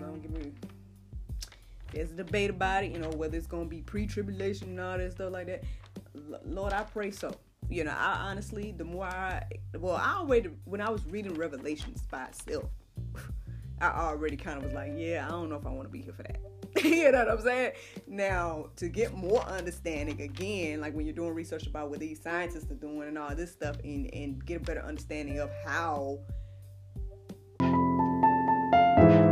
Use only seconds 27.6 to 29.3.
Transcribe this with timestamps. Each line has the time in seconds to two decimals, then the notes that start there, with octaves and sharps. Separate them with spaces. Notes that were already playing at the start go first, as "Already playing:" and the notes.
Already playing: F2 C3 F3 B5
27.73 B5
27.99 A5
28.23 A5
28.48 A5
28.73 F5
28.97 G#2 E3 E5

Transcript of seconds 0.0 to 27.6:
Don't give me. There's a debate about it, you know, whether it's gonna be pre-tribulation and all that stuff like that. L- Lord, I pray so. You know, I honestly, the more I, well, I already when I was reading Revelations by itself, I already kind of was like, yeah, I don't know if I want to be here for that. you know what I'm saying? Now, to get more understanding, again, like when you're doing research about what these scientists are doing and all this stuff, and, and get a better understanding of how.